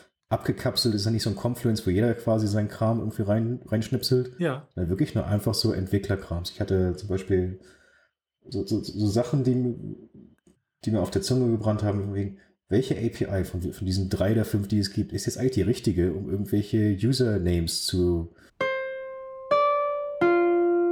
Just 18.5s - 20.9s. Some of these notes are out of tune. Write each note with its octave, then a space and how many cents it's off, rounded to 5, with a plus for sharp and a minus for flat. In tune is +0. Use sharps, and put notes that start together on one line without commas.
C5 +15
D5 -15
F4 -10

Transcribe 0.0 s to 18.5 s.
abgekapselt ist, ja nicht so ein Confluence, wo jeder quasi seinen Kram irgendwie rein, reinschnipselt. Ja. Ja, wirklich nur einfach so Entwicklerkrams. Ich hatte zum Beispiel so, so, so Sachen, die, mir- die mir auf der Zunge gebrannt haben, wegen, welche API von, von diesen drei der fünf, die es gibt, ist jetzt eigentlich die richtige, um irgendwelche Usernames zu,